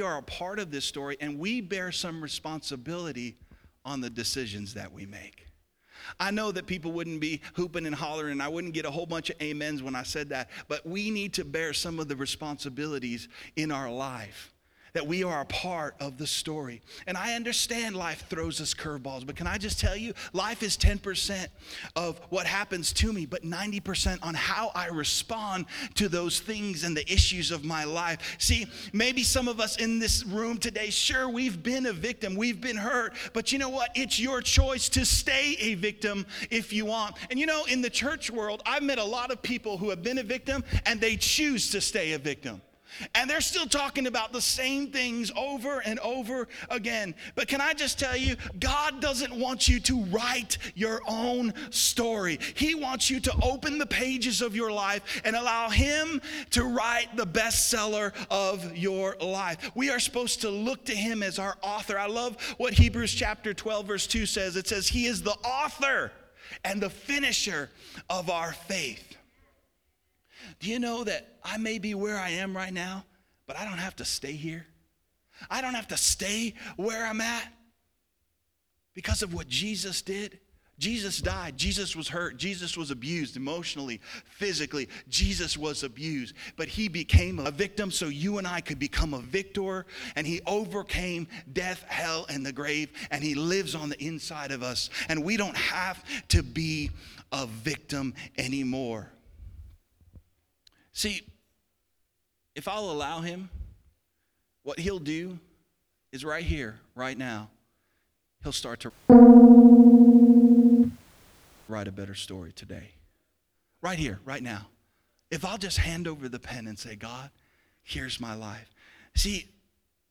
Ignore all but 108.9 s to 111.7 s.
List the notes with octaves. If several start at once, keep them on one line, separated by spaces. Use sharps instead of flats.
A#3 B3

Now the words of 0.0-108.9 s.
are a part of this story and we bear some responsibility on the decisions that we make. I know that people wouldn't be hooping and hollering, and I wouldn't get a whole bunch of amens when I said that, but we need to bear some of the responsibilities in our life that we are a part of the story. And I understand life throws us curveballs, but can I just tell you, life is 10% of what happens to me, but 90% on how I respond to those things and the issues of my life. See, maybe some of us in this room today, sure, we've been a victim, we've been hurt, but you know what? It's your choice to stay a victim if you want. And you know, in the church world, I've met a lot of people who have been a victim and they choose to stay a victim. And they're still talking about the same things over and over again. But can I just tell you, God doesn't want you to write your own story. He wants you to open the pages of your life and allow Him to write the bestseller of your life. We are supposed to look to Him as our author. I love what Hebrews chapter 12, verse 2 says. It says, He is the author and the finisher of our faith. Do you know that I may be where I am right now, but I don't have to stay here? I don't have to stay where I'm at because of what Jesus did. Jesus died. Jesus was hurt. Jesus was abused emotionally, physically. Jesus was abused. But he became a victim so you and I could become a victor. And he overcame death, hell, and the grave. And he lives on the inside of us. And we don't have to be a victim anymore. See, if I'll allow him, what he'll do is right here, right now, he'll start to